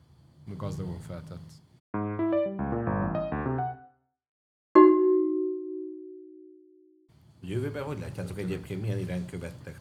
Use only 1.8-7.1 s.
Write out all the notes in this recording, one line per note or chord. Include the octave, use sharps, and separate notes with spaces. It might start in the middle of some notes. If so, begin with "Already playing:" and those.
G#2
E4
D5
G3
C#2
A#2
G1
A1
D#5
D2
C3
F#5
D#4 F#4